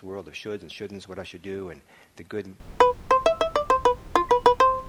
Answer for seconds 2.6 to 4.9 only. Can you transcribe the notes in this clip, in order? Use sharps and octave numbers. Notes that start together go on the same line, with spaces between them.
B4
C5
E5
E5
D5
C5
B4
F4
B4
B4
C5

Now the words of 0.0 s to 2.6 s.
world of shoulds and shouldn'ts, what I should do, and the good